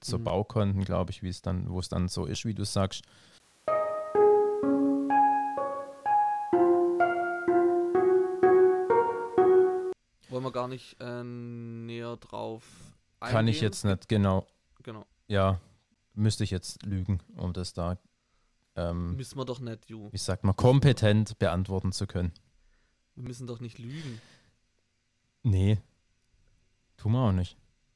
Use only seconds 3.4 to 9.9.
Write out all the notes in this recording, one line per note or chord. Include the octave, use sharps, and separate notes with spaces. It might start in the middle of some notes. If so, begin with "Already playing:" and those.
D#5
G#4
C#4
G#5
C#5
G#5
F4
F5
F4
F#4
F#4
A#4
F#4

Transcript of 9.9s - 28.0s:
Wollen wir gar nicht äh, näher drauf eingehen? Kann ich jetzt nicht genau, Genau. ja, müsste ich jetzt lügen, um das da, ähm, Müssen wir doch nicht, Ju. wie sagt man, kompetent beantworten zu können. Wir müssen doch nicht lügen. Nee, tun wir auch nicht.